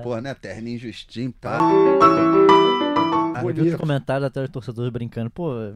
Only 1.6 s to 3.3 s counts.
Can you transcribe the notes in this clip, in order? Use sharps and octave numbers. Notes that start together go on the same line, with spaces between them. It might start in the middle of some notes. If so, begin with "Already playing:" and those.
Already playing: E3 A5 C#6
G3
C#4
E3 C#6 E6
E3
G3
E3 B5 D6
B3
D4
E3 B5 D6
E3 A5 C#6